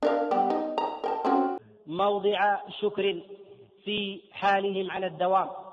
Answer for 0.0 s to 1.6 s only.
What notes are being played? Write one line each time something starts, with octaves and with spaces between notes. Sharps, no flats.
D4 A#4 F5
G3 B3 G4
D#4
A#5
A#4 G5 A5
C4 C#4 F#4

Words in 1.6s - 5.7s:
موضع شكر في حالهم على الدوام.